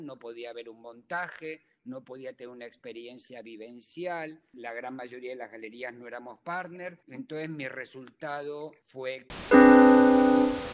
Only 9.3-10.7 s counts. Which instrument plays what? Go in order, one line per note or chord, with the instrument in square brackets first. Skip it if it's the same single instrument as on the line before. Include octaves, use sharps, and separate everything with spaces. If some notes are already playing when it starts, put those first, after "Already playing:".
[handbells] C4 D4 G#4 B4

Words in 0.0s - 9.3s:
no podía ver un montaje, no podía tener una experiencia vivencial, la gran mayoría de las galerías no éramos partner, entonces mi resultado fue